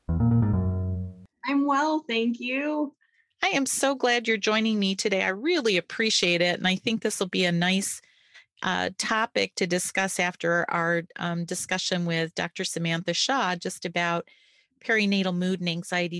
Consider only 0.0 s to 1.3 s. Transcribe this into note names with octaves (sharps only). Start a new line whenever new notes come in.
E2
A#2
A#2
G#2
F#2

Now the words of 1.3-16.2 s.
I'm well, thank you. I am so glad you're joining me today. I really appreciate it. And I think this will be a nice uh, topic to discuss after our um, discussion with Dr. Samantha Shaw just about perinatal mood and anxiety